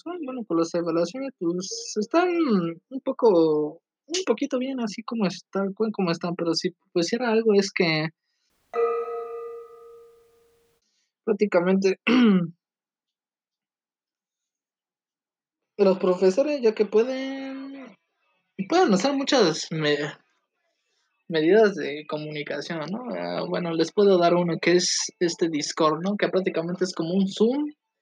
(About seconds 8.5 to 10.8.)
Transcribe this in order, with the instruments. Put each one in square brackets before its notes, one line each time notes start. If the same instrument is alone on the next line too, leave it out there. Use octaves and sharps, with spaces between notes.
[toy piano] A4 A#4 F5